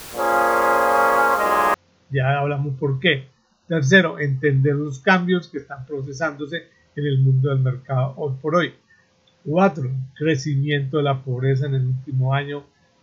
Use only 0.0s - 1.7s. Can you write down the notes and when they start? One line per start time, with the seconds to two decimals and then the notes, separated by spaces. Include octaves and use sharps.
0.14 A#2 F3 A#3 C#4 G#4
1.37 B1 A#2 G#3